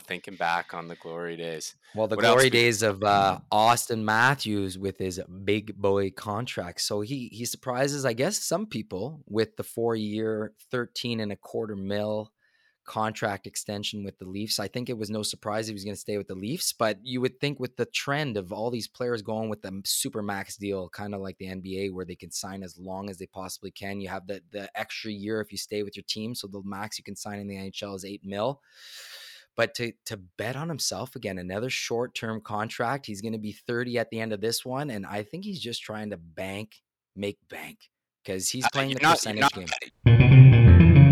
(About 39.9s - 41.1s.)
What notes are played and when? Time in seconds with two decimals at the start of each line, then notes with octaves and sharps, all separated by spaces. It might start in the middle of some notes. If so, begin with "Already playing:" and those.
40.06 A#2
40.20 B2
40.31 C3
40.52 A#2
40.67 F2
40.80 E3
40.95 C#3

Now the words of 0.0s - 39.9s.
Thinking back on the glory days. Well, the what glory days of uh, Auston Matthews with his big boy contract. So he he surprises, I guess, some people with the four year, thirteen and a quarter mil contract extension with the Leafs. I think it was no surprise he was going to stay with the Leafs, but you would think with the trend of all these players going with the super max deal, kind of like the NBA, where they can sign as long as they possibly can. You have the the extra year if you stay with your team, so the max you can sign in the NHL is eight mil. But to to bet on himself again, another short term contract. He's going to be thirty at the end of this one, and I think he's just trying to bank, make bank because he's uh, playing uh, the not, percentage you're not, game.